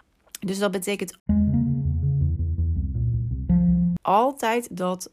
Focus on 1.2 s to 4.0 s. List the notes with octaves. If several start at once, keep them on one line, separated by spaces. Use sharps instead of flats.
E2 G#3
C#3
A#3
C#3
E2
C#3
E2
E2
E2
C2
A#2
C2
C2
C2 F3
C2